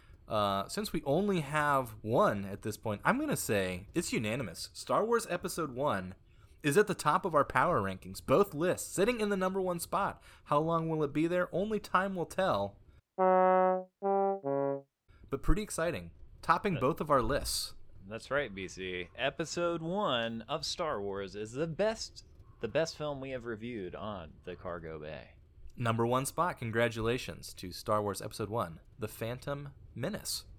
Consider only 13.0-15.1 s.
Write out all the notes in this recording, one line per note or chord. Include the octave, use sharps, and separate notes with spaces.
F#3
G3
C#3